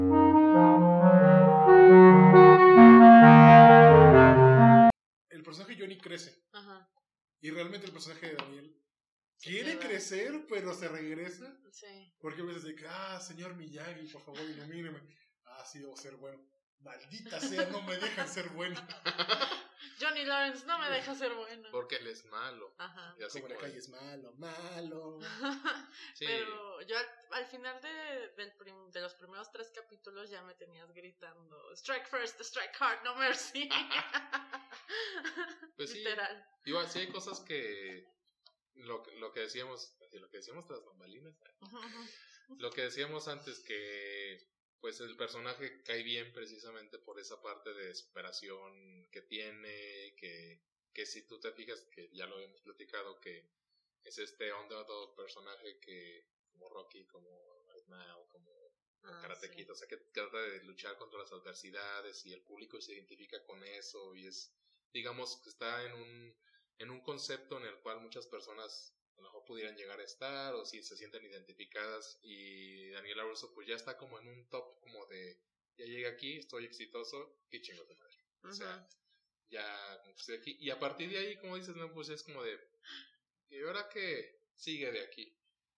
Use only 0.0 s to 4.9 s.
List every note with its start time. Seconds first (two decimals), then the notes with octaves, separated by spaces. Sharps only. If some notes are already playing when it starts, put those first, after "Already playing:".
Already playing: F#2
0.09 D#4
0.32 D#4
0.54 F3
0.76 F3
0.99 F#3
1.21 D#3
1.44 D#3
1.65 F#4
1.88 F#3
2.10 D#3
2.32 F#4
2.55 F#4
2.77 A#3
2.99 A#3
3.21 D#3
3.45 A#3
3.67 D#3
3.89 F2
4.11 C3
4.34 C3
4.56 A#3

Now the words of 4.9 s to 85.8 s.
El personaje Johnny crece. Ajá, Y realmente el personaje de Daniel quiere crecer, pero se regresa. sí. Porque a veces de que, ah, señor Miyagi, por favor, ilumíneme. Ah, sí, debo ser bueno. Maldita sea, no me dejan ser bueno. Johnny Lawrence no me deja ser bueno. Porque él es malo. Ajá. Y así Como la calle es malo, malo. Sí, Pero yo al, al final de, del prim- de los primeros tres capítulos ya me tenías gritando Strike first, strike hard, no mercy. Pues sí. Literal. Igual, sí hay cosas que. Lo, que- lo que decíamos. Lo que decíamos tras bambalinas. Lo que decíamos antes, que. Pues el personaje cae bien precisamente por esa parte de superación que tiene. Que, que si tú te fijas, que ya lo habíamos platicado, que es este underdog personaje que. Como Rocky, como Right Now, como Ah, Karate sí. Kid, o sea que trata de luchar contra las adversidades y el público se identifica con eso y es, digamos, que está en un, en un concepto en el cual muchas personas a lo mejor pudieran llegar a estar o si se sienten identificadas y Daniela Russo pues ya está como en un top como de, ya llegué aquí, estoy exitoso, qué chingo de madre. O sea, ya como que estoy aquí. Y a partir de ahí, como dices, no, pues es como de, ¿y ahora qué sigue de aquí?